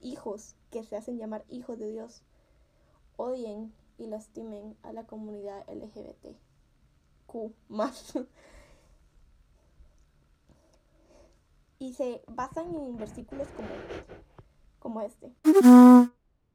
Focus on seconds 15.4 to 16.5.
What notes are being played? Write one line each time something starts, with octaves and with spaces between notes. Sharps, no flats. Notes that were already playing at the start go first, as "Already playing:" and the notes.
D#4
G4
B3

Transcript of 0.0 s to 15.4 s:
hijos que se hacen llamar hijos de Dios odien y lastimen a la comunidad LGBT. Q más. y se basan en versículos como, como este.